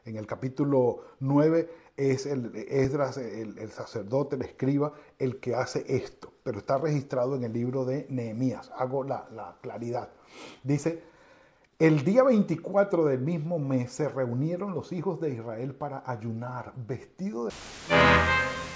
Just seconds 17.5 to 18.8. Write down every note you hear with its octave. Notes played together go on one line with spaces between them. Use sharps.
E2 C3 G#3 B3 D5
C5